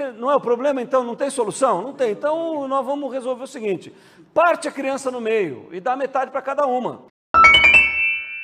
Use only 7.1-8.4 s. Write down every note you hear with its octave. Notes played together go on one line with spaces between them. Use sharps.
E6
C#7
F#7
D7
E7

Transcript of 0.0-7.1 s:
Não é o problema, então? Não tem solução? Não tem. Então nós vamos resolver o seguinte: parte a criança no meio e dá metade para cada uma.